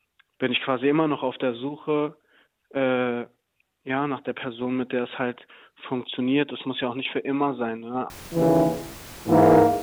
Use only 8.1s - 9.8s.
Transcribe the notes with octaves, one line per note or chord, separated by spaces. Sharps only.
D#2 C#3 E3
G#2 E3 A#3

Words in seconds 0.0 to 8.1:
bin ich quasi immer noch auf der Suche äh, ja, nach der Person, mit der es halt funktioniert. Das muss ja auch nicht für immer sein, ne?